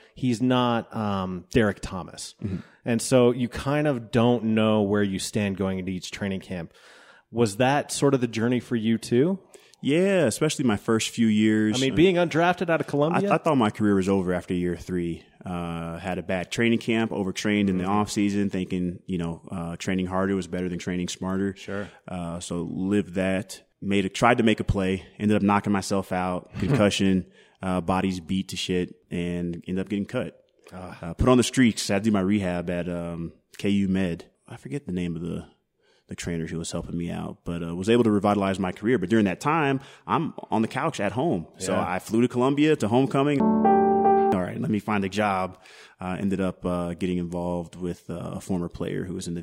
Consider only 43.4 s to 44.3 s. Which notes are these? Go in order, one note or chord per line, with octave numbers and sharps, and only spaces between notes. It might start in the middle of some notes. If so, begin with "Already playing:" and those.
Already playing: F#3 A3 D4
G4
G4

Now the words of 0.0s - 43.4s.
He's not um, Derrick Thomas, and so you kind of don't know where you stand going into each training camp. Was that sort of the journey for you too? Yeah, especially my first few years. I mean, being undrafted out of I, Columbia. I thought my career was over after year three. Uh, had a bad training camp, overtrained in the off season, thinking you know uh, training harder was better than training smarter. Sure. Uh, so lived that. Made a tried to make a play. Ended up knocking myself out. Concussion. uh, bodies beat to shit, and ended up getting cut. Uh, put on the streaks. Had to do my rehab at um, KU Med. I forget the name of the the trainer who was helping me out, but uh, was able to revitalize my career. But during that time, I'm on the couch at home. So I flew to Columbia to homecoming.